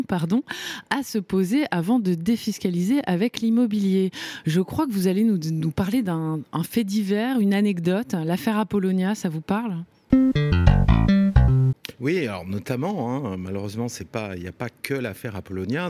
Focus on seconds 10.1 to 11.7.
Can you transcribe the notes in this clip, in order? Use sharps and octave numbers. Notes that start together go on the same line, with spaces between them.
C4
D3
F2
F#1
A1
G3
B1
C3